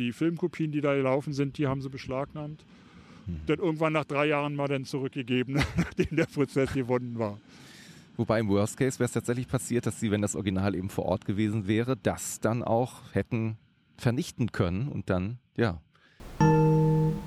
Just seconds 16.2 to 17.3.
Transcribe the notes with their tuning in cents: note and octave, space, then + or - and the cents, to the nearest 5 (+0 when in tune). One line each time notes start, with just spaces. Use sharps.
D#3 +15 G3 +35 A5 +0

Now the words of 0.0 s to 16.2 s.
Die Filmkopien, die da gelaufen sind, die haben sie beschlagnahmt. Hm. Dann irgendwann nach drei Jahren mal dann zurückgegeben, nachdem der Prozess gewonnen war. Wobei im Worst Case wäre es tatsächlich passiert, dass sie, wenn das Original eben vor Ort gewesen wäre, das dann auch hätten vernichten können und dann, ja,